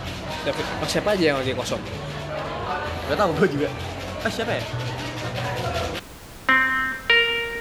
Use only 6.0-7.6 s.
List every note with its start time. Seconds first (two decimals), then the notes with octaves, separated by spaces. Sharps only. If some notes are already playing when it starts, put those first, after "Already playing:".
6.49 C4
7.10 A#4